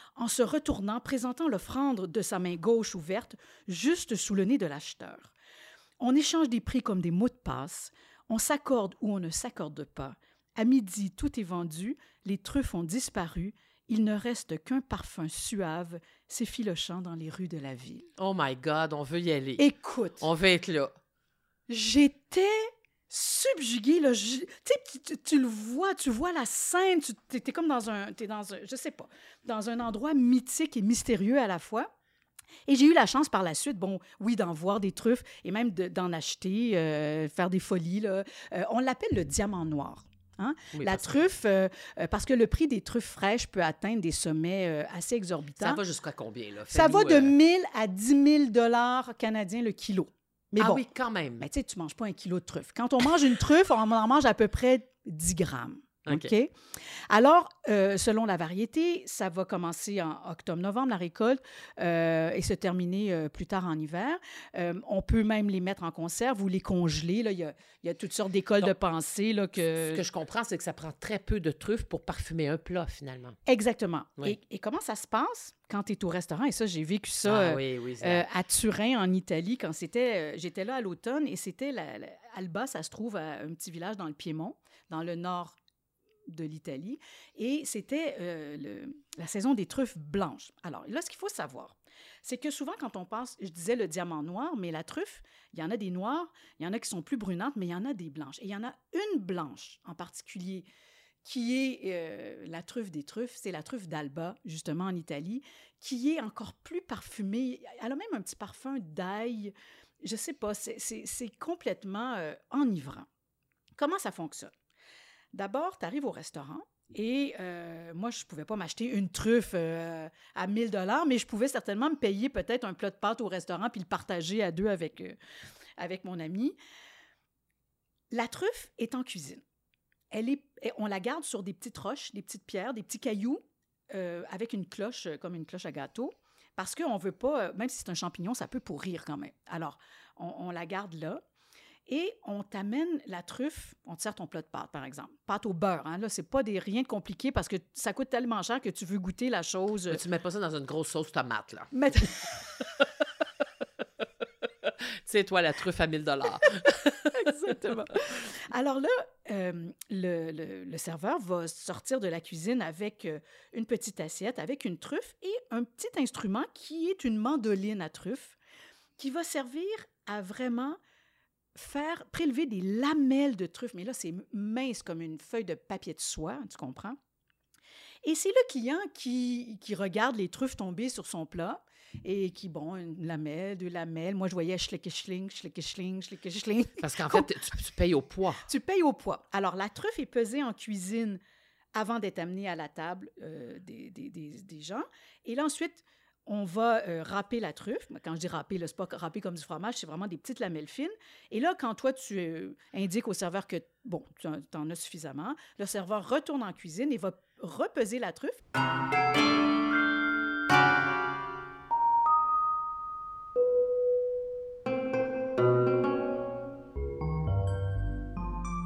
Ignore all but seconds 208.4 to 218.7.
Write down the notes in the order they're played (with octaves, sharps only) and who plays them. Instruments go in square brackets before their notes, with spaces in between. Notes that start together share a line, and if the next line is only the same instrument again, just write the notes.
[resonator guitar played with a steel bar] C3 E3 A#5 [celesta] F#6
[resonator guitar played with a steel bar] A4 [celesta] F#5 G#6 D7 [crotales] C7
[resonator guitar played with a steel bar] G3 A3 A4 [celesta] D4 B6 G7 [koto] D5 G#5
[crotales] F6 G6 C7
[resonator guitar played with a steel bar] C#3 [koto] F#4 G4 D5
[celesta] A#5
D#6
B4
[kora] C4
C5
B2
C4
C#4
[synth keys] C#2
D#3
G2
G6
G1
F3
D6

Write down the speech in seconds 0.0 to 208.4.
en se retournant, présentant l'offrande de sa main gauche ouverte, juste sous le nez de l'acheteur. On échange des prix comme des mots de passe, on s'accorde ou on ne s'accorde pas. À midi, tout est vendu, les truffes ont disparu, il ne reste qu'un parfum suave s'effilochant dans les rues de la ville. Oh my God, on veut y aller. Écoute, On veut être là. j'étais subjuguée. Là, Je- tu tu, tu le vois, tu vois la scène, tu es, comme dans un, t'es dans un, je sais pas, dans un endroit mythique et mystérieux à la fois. Et j'ai eu la chance par la suite, bon, oui, d'en voir des truffes et même de- d'en acheter, euh, faire des folies. Là. Euh, on l'appelle le diamant noir. hein? Oui, la parce truffe, euh, euh, parce que le prix des truffes fraîches peut atteindre des sommets euh, assez exorbitants. Ça va jusqu'à combien, là? Ça va de euh, 1000 à 10 000 dollars canadiens le kilo. Mais ah bon, oui, quand même. mais tu sais, tu manges pas un kilo de truffe. Quand on mange une truffe, on en mange à peu près 10 grammes. OK. Alors, euh, selon la variété, ça va commencer en octobre-novembre, la récolte, euh, et se terminer euh, plus tard en hiver. On peut même les mettre en conserve ou les congeler. Là. Il, y a, il y a toutes sortes d'écoles de pensée. Là, que... Ce que je comprends, c'est que ça prend très peu de truffes pour parfumer un plat, finalement. Exactement. Oui. Et, et comment ça se passe quand tu es au restaurant? Et ça, j'ai vécu ça. ah oui, oui. ça- à Turin, en Italie, quand c'était, j'étais là à l'automne et c'était la- la- Alba, ça se trouve à un petit village dans le Piémont, dans le nord de l'Italie, et c'était euh, la saison des truffes blanches. Alors là, ce qu'il faut savoir, c'est que souvent quand on passe, je disais le diamant noir, mais la truffe, il y en a des noires, il y en a qui sont plus brunantes, mais il y en a des blanches. Et il y en a une blanche en particulier qui est euh, la truffe des truffes, c'est la truffe d'Alba, justement en Italie, qui est encore plus parfumée. Elle a même un petit parfum d'ail. Je sais pas, c'est complètement euh, enivrant. Comment ça fonctionne? D'abord, tu arrives au restaurant et euh, moi, je ne pouvais pas m'acheter une truffe euh, à 1000 dollars, mais je pouvais certainement me payer peut-être un plat de pâtes au restaurant puis le partager à deux avec, euh, avec mon ami. La truffe est en cuisine. Elle est, on la garde sur des petites roches, des petites pierres, des petits cailloux avec une cloche, comme une cloche à gâteau, parce qu'on ne veut pas, même si c'est un champignon, ça peut pourrir quand même. Alors, on, on la garde là. Et on t'amène la truffe, on te sert ton plat de pâte, par exemple. Pâte au beurre, hein, là, c'est pas des, rien de compliqué parce que ça coûte tellement cher que tu veux goûter la chose. Mais tu mets pas ça dans une grosse sauce tomate, là. Mais- Tu sais, toi, la truffe à 1000 dollars. Exactement. Alors là, euh, le, le- le serveur va sortir de la cuisine avec euh, une petite assiette, avec une truffe et un petit instrument qui est une mandoline à truffe, qui va servir à vraiment faire prélever des lamelles de truffes, mais là, c'est mince comme une feuille de papier de soie, tu comprends? Et c'est le client qui, qui regarde les truffes tomber sur son plat et qui, bon, une lamelle, deux lamelles. Moi, je voyais schling, schling, schling. Parce qu'en fait, tu, tu, payes au poids. Tu payes au poids. Alors, la truffe est pesée en cuisine avant d'être amenée à la table euh, des, des, des, des, gens. Et là, ensuite, on va euh, râper la truffe. Quand je dis râper, c'est pas râper comme du fromage, c'est vraiment des petites lamelles fines. Et là, quand toi, tu euh, indiques au serveur que, bon, tu en as suffisamment, le serveur retourne en cuisine et va repeser la truffe.